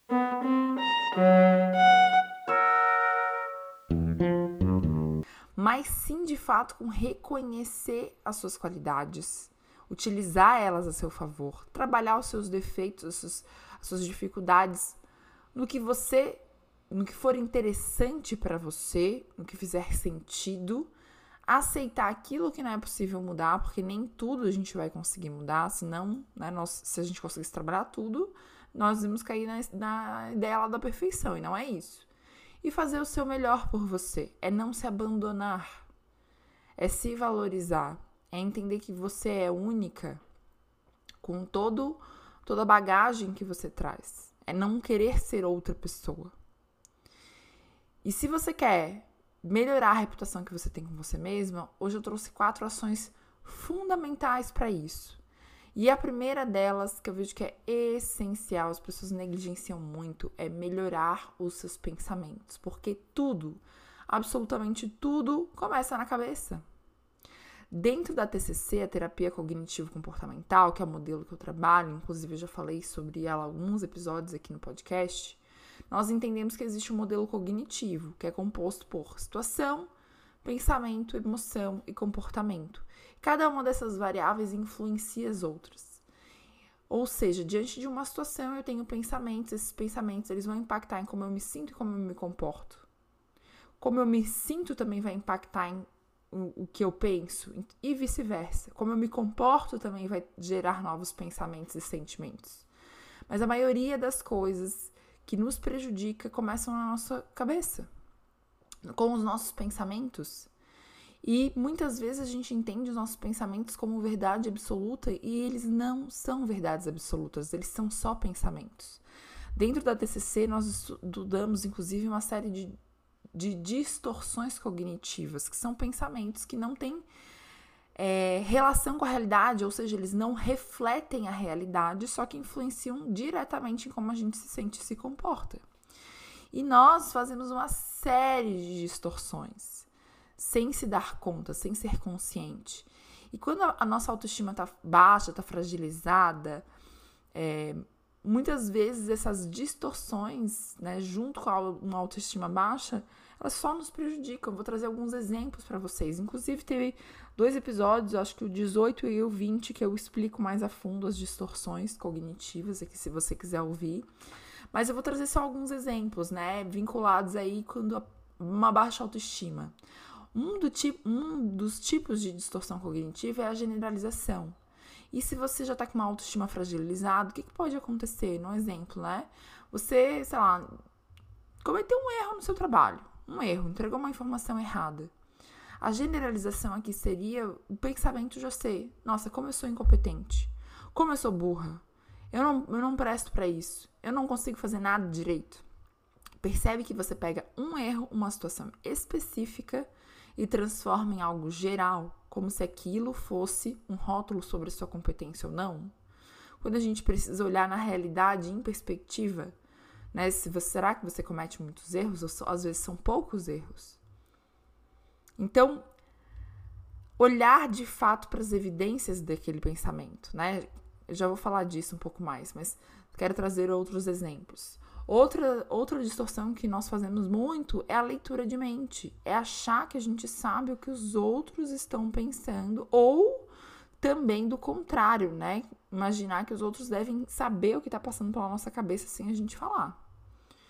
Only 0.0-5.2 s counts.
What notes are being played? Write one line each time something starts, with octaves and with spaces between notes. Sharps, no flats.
B3
C4
A#5
F#3
F#5
A#4 C#5 F#5 E6
E2
F3
F#2
D#2